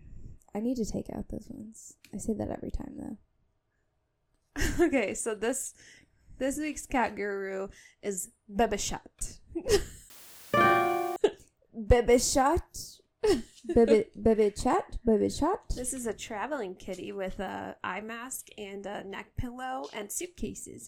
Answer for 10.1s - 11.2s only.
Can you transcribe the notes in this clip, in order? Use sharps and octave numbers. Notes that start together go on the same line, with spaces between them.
F4 F#4 D5 G5